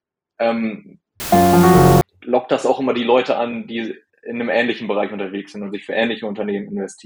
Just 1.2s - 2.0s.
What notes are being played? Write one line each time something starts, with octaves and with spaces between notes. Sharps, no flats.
F#2 F4
F3
F#4
F#1